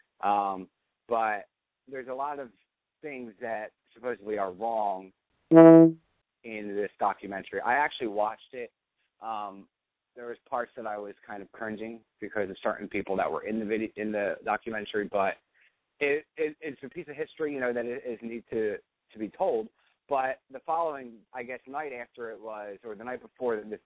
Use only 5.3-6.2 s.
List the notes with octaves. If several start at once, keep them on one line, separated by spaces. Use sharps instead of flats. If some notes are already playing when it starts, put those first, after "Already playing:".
E3